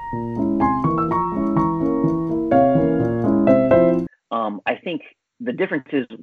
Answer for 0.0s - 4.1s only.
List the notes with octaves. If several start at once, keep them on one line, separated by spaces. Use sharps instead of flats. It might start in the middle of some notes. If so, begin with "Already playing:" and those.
Already playing: A#5
A#2
G#3 C#4 E4
C3 G#5 C6
E3 A#3 C#6
E6
F3 A#5 C#6
G#3 C#4 E4
E3 A#5 C#6
A#3 C#4 E4
E3
A#3 E4
C3 C#5 F5
E3 A#3 C#4
A#2
G#3 C#4 E4
C3 C5 E5
F3 C4 E4 C5 E5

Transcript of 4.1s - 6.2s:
Um, I think the difference is